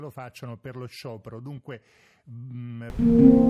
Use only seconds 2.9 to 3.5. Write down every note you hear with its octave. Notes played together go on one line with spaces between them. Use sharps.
E3 A#3
C#3 C4